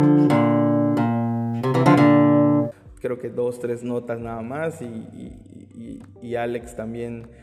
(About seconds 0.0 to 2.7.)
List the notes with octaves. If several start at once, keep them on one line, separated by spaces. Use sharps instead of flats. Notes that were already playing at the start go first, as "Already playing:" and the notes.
Already playing: D3 F3
A#2 D3
A#2
C3
C3 E3
D3 F3
A#2 D3